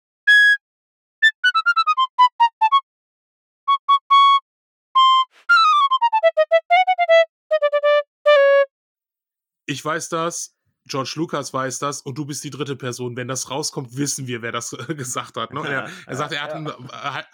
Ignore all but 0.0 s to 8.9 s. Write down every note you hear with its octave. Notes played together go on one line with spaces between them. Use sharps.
G#6
A6
F#6
E6
F6
E6
D#6
C6
B5
A#5
A5
C#6
C#6
C#6
C#6
C6
F6
E6
D#6
D6
C#6
C6
A#5
A5
E5
D#5
E5
F5
F#5
F#5
F5
E5
D#5
D5
D5
D5
D5
C#5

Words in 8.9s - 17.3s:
ich weiß das, George Lucas weiß das und du bist die dritte Person. Wenn das rauskommt, wissen wir, wer das gesagt hat. Ne? Er, er sagt, er hat ja.